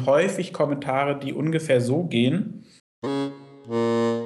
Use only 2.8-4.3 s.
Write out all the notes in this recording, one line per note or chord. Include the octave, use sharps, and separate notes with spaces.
A#2
C#3
A#2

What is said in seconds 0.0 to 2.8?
häufig Kommentare, die ungefähr so gehen.